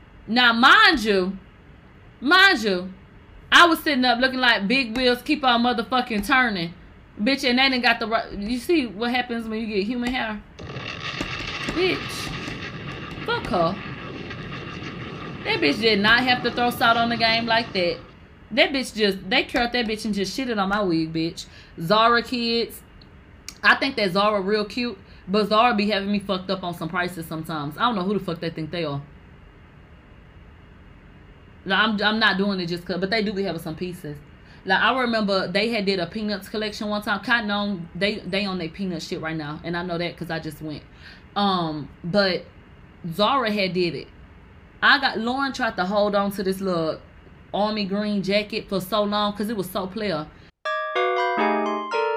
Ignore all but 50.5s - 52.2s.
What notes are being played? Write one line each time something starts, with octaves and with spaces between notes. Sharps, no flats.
D#5 D6 G#6
F#4 B4 F5 D6
F5 B5 G6
A3 D#4 G4 G#4 D#5 G#5
C6
A4 A#4 D5 A#5 F6